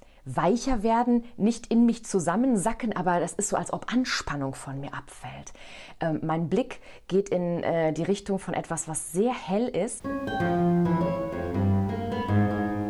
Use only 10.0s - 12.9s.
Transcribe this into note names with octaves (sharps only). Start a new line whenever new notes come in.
C#4
G5
F3
E3
C#5
F2
G2
A#3
B3
G#2
G#2